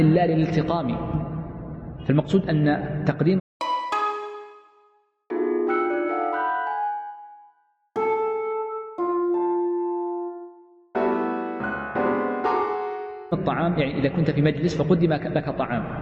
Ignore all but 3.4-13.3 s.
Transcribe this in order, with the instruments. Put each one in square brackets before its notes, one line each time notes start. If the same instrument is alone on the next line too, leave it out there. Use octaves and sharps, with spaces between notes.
[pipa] B5
G#4
[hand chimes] B3 D#4 F4 F#4 G#4 A4
D4 F4 G5 E6 F#6 C#7
D#4 D5
A4 F5 F#5
B5 F#6 G6
G#5
[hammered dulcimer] A4
[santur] F4
A5
[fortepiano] G3 A3 B3 E4 F#4
C#2 F#6
G#3 B3 C4 D4 F#4 G4
F#4 G#4 A4 A#5 C6 D6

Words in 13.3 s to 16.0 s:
الطعام يعني إذا كنت في مجلس فقدم لك طعام